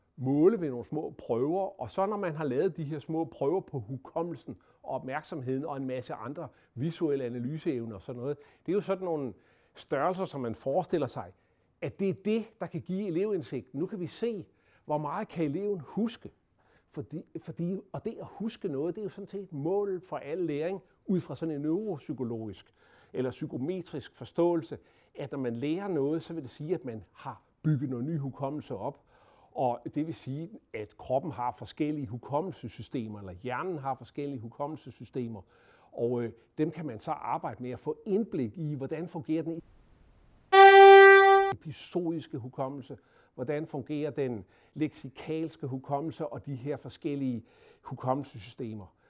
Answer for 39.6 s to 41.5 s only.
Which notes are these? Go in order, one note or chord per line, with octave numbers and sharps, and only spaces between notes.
G4